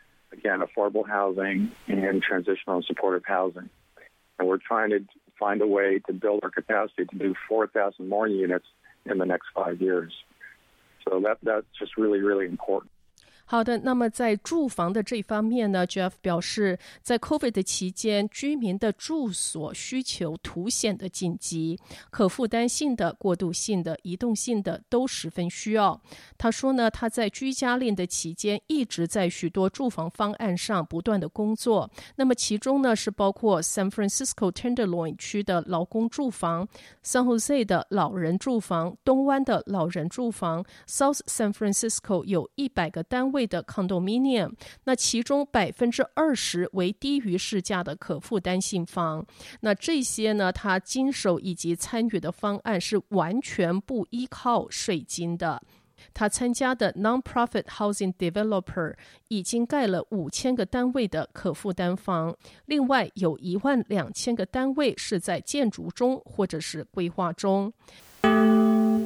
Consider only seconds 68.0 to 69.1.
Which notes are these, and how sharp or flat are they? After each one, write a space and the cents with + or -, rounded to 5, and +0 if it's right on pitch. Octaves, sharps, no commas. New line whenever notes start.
A3 +0 G4 +0